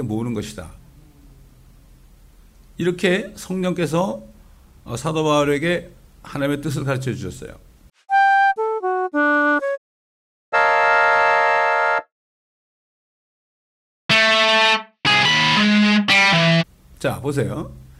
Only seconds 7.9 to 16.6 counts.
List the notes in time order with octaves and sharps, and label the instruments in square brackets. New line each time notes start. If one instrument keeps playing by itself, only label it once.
[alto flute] G5
A4
F#4
D4
C#5
[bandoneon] A#4 C#5 D#5 F5 A5 E6
[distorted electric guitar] A3
C2 G#4
D#2 B5
G#3
G3
E3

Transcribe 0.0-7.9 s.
모으는 것이다. 이렇게 성령께서 어, 사도 바울에게 하나님의 뜻을 가르쳐 주셨어요.